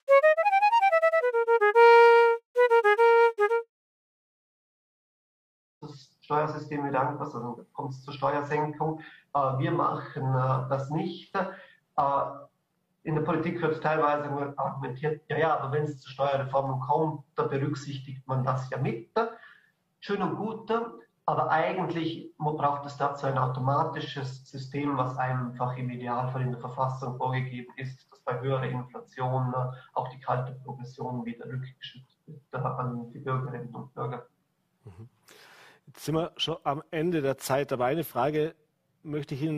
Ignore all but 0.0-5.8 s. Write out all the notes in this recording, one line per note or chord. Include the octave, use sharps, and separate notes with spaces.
C#5
D#5
E5
G#5
G5
G#5
A#5
G5
E5
E5
E5
B4
A#4
A#4
G#4
A#4
B4
A#4
G#4
A#4
G#4
A#4